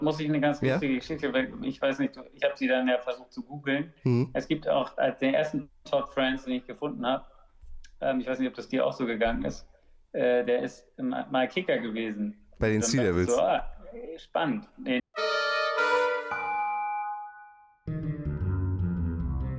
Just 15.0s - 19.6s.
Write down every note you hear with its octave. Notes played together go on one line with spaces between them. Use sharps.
A4 A#4 D5 D#5
D4 A#4 B4
G#5 C6 D#6 F#6 D7
D#3
D3
D2
F#2
F2
E2
C2
C3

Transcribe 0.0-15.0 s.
muss ich eine ganz lustige ja? Geschichte, weil ich weiß nicht, ich habe sie dann ja versucht zu googeln. Mhm. Es gibt auch als den ersten Todd France, den ich gefunden habe, ähm, ich weiß nicht, ob das dir auch so gegangen ist, äh, der ist mal Kicker gewesen. Bei den Sea Devils. So, ah, spannend. Nee,